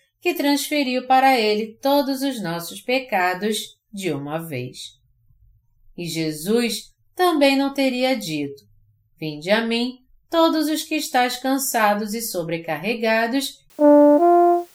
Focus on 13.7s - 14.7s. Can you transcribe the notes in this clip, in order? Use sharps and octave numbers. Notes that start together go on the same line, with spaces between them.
D4
F4